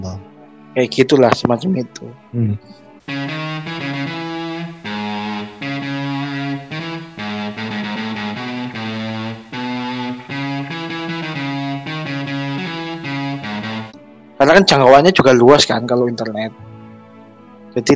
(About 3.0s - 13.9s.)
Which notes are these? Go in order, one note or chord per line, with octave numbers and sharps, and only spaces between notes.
C#3
D#3
E3
C#3
C#3
E3
G#2
C#3
C#3
D#3
E3
G#2
A2
G#2
G#2
A2
G#2
B2
A2
B2
C#3
E3
E3
E3
D#3
C#3
D#3
C#3
C#3
F#3
E3
C#3
G#2
A2